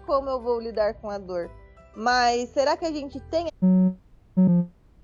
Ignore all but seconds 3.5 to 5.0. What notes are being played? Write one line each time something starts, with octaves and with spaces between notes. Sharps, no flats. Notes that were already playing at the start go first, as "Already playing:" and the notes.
F#3
F#3
F3